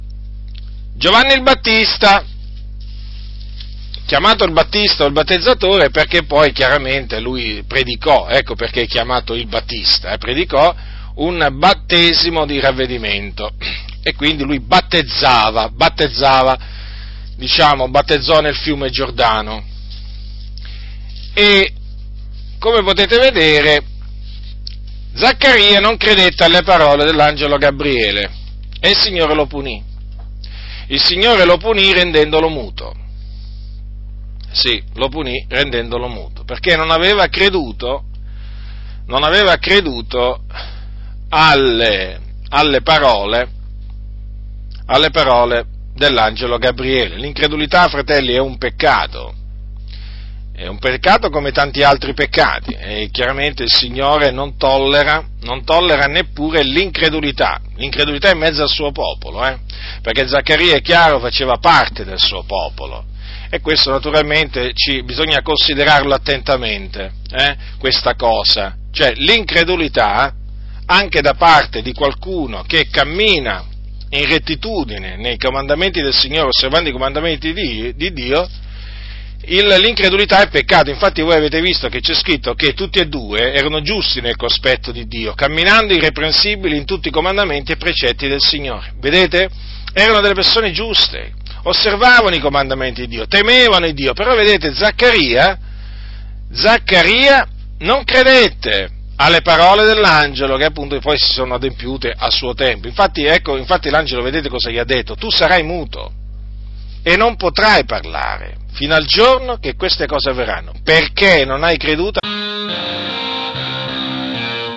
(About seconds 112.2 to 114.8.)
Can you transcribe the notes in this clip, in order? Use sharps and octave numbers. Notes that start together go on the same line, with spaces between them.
G#3
G2 F3
C4 A#4
C2 C3
C2
A#2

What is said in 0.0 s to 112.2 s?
Giovanni il Battista, chiamato il Battista o il battezzatore perché poi chiaramente lui predicò, ecco perché è chiamato il Battista, eh, predicò un battesimo di ravvedimento e quindi lui battezzava, battezzava, diciamo, battezzò nel fiume Giordano. E come potete vedere, Zaccaria non credette alle parole dell'angelo Gabriele e il Signore lo punì il Signore lo punì rendendolo muto. Sì, lo punì rendendolo muto, perché non aveva creduto, non aveva creduto alle, alle parole, alle parole dell'angelo Gabriele. L'incredulità, fratelli, è un peccato è un peccato come tanti altri peccati e chiaramente il Signore non tollera, non tollera neppure l'incredulità, l'incredulità in mezzo al suo popolo, eh? perché Zaccaria è chiaro faceva parte del suo popolo e questo naturalmente ci, bisogna considerarlo attentamente, eh? questa cosa, cioè l'incredulità anche da parte di qualcuno che cammina in rettitudine nei comandamenti del Signore, osservando i comandamenti di, di Dio, l'incredulità è peccato, infatti voi avete visto che c'è scritto che tutti e due erano giusti nel cospetto di Dio, camminando irreprensibili in tutti i comandamenti e precetti del Signore. Vedete? Erano delle persone giuste, osservavano i comandamenti di Dio, temevano Dio, però vedete Zaccaria, Zaccaria non credette alle parole dell'angelo che appunto poi si sono adempiute a suo tempo. Infatti, ecco, infatti l'angelo vedete cosa gli ha detto? Tu sarai muto e non potrai parlare fino al giorno che queste cose avverranno, perché non hai creduto